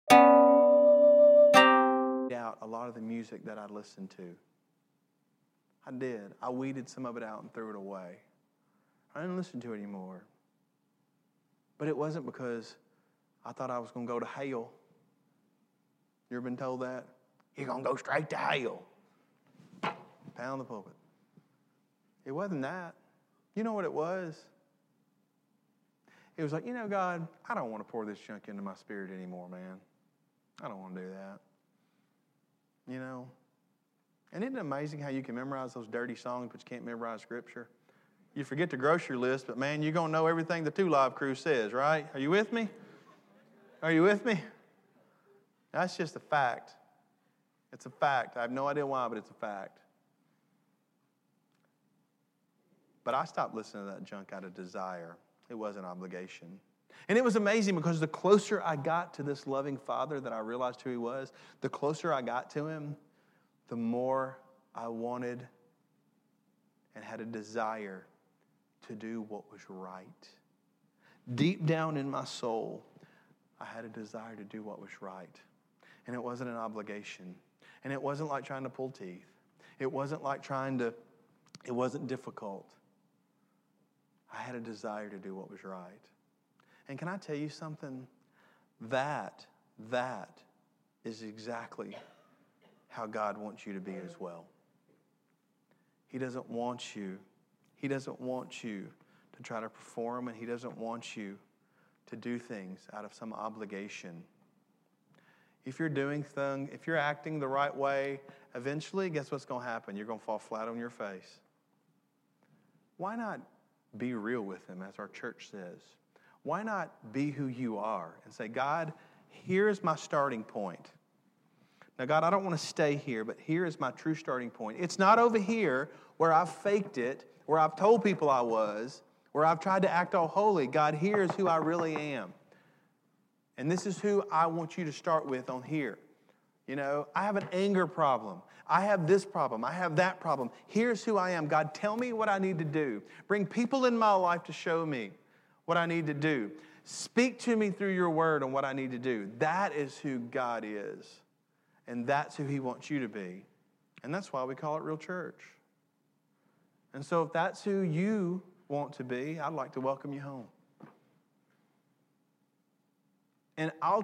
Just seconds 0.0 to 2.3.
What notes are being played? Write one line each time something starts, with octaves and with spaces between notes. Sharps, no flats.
B3 C#4 D5
C4 G4 A#5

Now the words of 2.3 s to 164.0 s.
out a lot of the music that I listened to. I did. I weeded some of it out and threw it away. I didn't listen to it anymore. But it wasn't because I thought I was going to go to hell. You ever been told that? You're going to go straight to hell. Pound the pulpit. It wasn't that. You know what it was? It was like, you know, God, I don't want to pour this junk into my spirit anymore, man. I don't want to do that. You know? And isn't it amazing how you can memorize those dirty songs, but you can't memorize scripture? You forget the grocery list, but man, you're going to know everything the Two Live Crew says, right? Are you with me? Are you with me? That's just a fact. It's a fact. I have no idea why, but it's a fact. But I stopped listening to that junk out of desire. It was an obligation. And it was amazing because the closer I got to this loving Father that I realized who He was, the closer I got to Him, the more I wanted and had a desire to do what was right. Deep down in my soul, I had a desire to do what was right. And it wasn't an obligation. And it wasn't like trying to pull teeth. It wasn't like trying to, it wasn't difficult. I had a desire to do what was right. And can I tell you something? That, that is exactly how God wants you to be as well. He doesn't want you, He doesn't want you to try to perform, and He doesn't want you to do things out of some obligation. If you're doing things, if you're acting the right way, eventually, guess what's going to happen? You're going to fall flat on your face. Why not be real with Him, as our church says? Why not be who you are and say, God, here's my starting point. Now, God, I don't want to stay here, but here is my true starting point. It's not over here where I've faked it, where I've told people I was, where I've tried to act all holy. God, here's who I really am. And this is who I want you to start with on here. You know, I have an anger problem. I have this problem. I have that problem. Here's who I am. God, tell me what I need to do. Bring people in my life to show me what I need to do. Speak to me through your word on what I need to do. That is who God is. And that's who He wants you to be. And that's why we call it Real Church. And so, if that's who you want to be, I'd like to welcome you home. And I'll